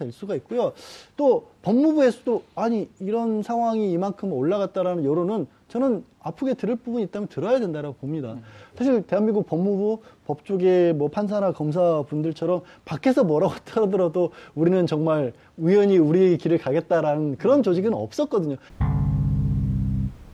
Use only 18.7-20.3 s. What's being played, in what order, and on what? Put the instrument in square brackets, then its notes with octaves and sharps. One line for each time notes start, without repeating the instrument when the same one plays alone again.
[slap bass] G1 C2 D3